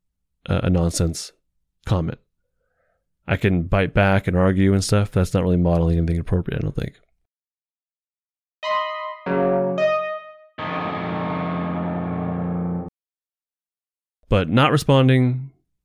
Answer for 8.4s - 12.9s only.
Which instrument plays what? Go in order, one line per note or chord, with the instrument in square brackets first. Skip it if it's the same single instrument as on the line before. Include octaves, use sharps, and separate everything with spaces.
[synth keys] D#5 B5 C6
C#3 F#3 A#3
D#5
[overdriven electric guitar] F2 D#3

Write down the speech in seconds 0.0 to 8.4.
a, a nonsense comment. I can bite back and argue and stuff. That's not really modeling anything appropriate, I don't think.